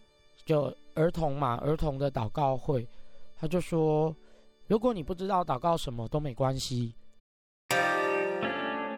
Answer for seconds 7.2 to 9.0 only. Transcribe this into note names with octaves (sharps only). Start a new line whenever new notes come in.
F3 G3 D#4 G4
A3 C#4 D4